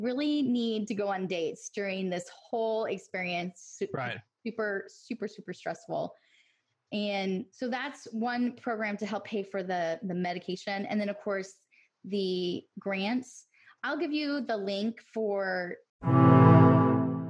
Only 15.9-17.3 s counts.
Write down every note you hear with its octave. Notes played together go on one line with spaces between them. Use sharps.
A2 C3 E3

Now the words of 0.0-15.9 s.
really need to go on dates during this whole experience. Right. Super, super, super stressful. And so that's one program to help pay for the the medication, and then of course the grants. I'll give you the link for